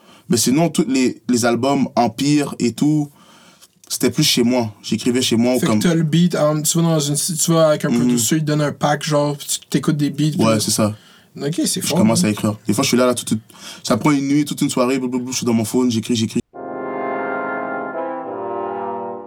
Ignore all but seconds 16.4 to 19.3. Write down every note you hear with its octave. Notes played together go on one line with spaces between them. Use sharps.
A1 D#2 C3 G#3 F4 G4
E3 C4 E4
G2 A#2 G3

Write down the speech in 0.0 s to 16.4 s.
Mais sinon, tous les, les albums Empire et tout, c'était plus chez moi. J'écrivais chez moi ou Fait comme. que t'as le beat, um, tu vas dans une. Tu vas avec un producer, il te donne un pack, genre, tu t'écoutes des beats. puis- Ouais, c'est ça. Ok, c'est Je fort. commence hein. à écrire. Des fois, je suis là, là, toute, ça prend une nuit, toute une soirée, blablabla, je suis dans mon phone, j'écris, j'écris,